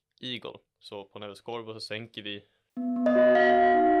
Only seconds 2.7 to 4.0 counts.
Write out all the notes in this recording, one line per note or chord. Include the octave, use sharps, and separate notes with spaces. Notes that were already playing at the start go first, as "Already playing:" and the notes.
B3
B3
D#5
F#4
B3 F5
F#4
D#4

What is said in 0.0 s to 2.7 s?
Eagle. Så på Neves Corvo så sänker vi